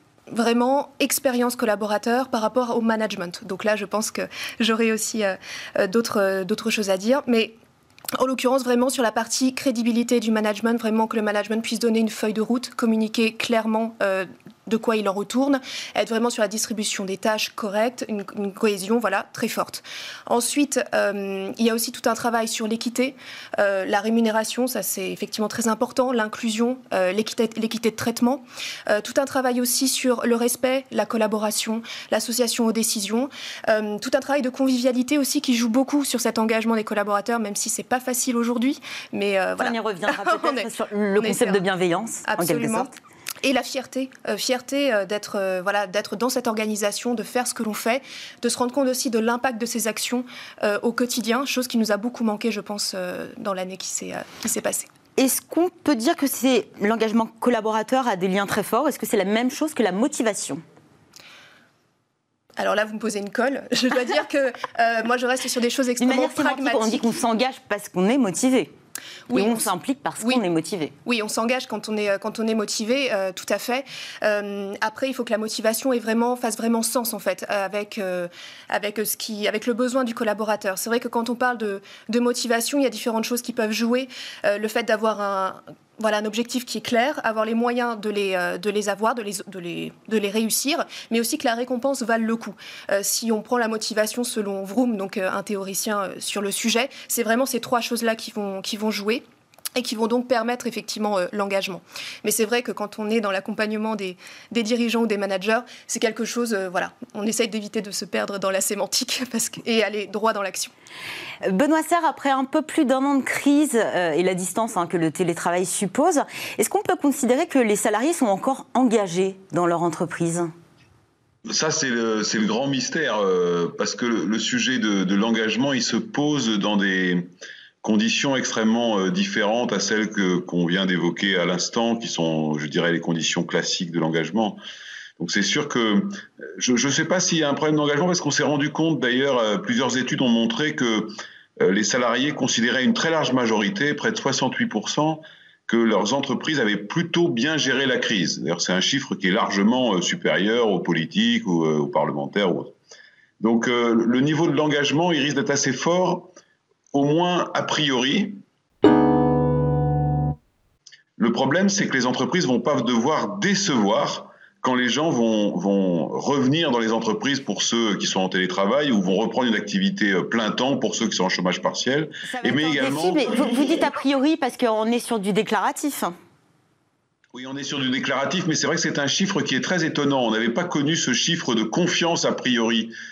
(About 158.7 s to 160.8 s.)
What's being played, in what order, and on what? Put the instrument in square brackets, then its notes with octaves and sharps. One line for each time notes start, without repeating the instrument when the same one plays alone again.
[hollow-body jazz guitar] D2 B3 D4 D#4 G#4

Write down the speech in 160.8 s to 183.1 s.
Le problème, c'est que les entreprises vont pas devoir décevoir quand les gens vont, vont revenir dans les entreprises pour ceux qui sont en télétravail ou vont reprendre une activité euh, plein temps pour ceux qui sont en chômage partiel. et mais également. vous, dites a priori parce qu'on est sur du déclaratif. Oui, on est sur du déclaratif, mais c'est vrai que c'est un chiffre qui est très étonnant. On n'avait pas connu ce chiffre de confiance a priori